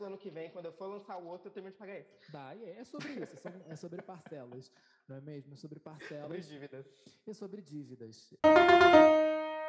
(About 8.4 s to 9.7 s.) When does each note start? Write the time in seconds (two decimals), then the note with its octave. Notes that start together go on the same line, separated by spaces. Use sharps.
8.44 D#4
8.56 F4
8.68 F4
8.81 F4
8.93 D#4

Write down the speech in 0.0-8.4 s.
do ano que vem, quando eu for lançar o outro, eu termino de pagar esse. Dá, e é sobre isso, é sobre parcelas, não é mesmo? É sobre parcelas. Sobre dívidas. E sobre dívidas,